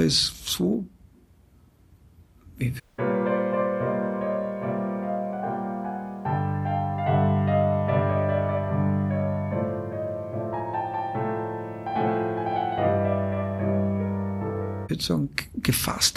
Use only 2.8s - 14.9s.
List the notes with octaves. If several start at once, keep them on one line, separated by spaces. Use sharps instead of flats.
A#2 G3 A#3 B4 C#5
C5 D5
C5 D5
A#2 G3 A#3 C#5 D#5
C#5 D#5
A#2 G3 A#3 D5 E5
D#5 F5
F#5
A#2 G3 A#3 F5 G5
F#5 G#5
G2 D3 G3 G5 A5
F5 G5
F5
G2 D3 G3 E5 F#5
D#5 F5
G2 D3 G3 D5 E5
C#5 D#5
D5 E5
D5 E5
G2 D3 G3
C#5 D#5
A2 F3 A3 C5 D5
C#5 D#5
A2 F3 A3 D5 E5
G#5 A#5
G5 A5
G5 A5
A2 F3 A3
G5
A2 F3 A3 F#5 G#5
G#5
G5
F#5 G#5
F#5
G2 E3 G3 D#5 F5
D5 E5
D5 E5
G2 E3 G3 C#5 D#5
A#4
G2 E3 G3 A4
A#4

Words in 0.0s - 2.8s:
ist so ich